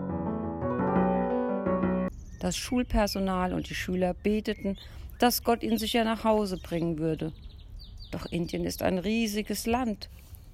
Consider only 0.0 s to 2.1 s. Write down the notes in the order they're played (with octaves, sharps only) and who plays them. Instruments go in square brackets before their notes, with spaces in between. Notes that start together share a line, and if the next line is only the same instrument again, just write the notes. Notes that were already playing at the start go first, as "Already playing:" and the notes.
Already playing: [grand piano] F#1 [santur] B4
[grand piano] E2
A3
E2
[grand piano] B2 [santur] C#5
[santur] B4
[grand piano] F#1 [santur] A4
[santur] G4
[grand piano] B1 [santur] B4
[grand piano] B3
B3
G3
[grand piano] B1 [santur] C#5
[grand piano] B1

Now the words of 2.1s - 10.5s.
Das Schulpersonal und die Schüler beteten, dass Gott ihn sicher nach Hause bringen würde. Doch Indien ist ein riesiges Land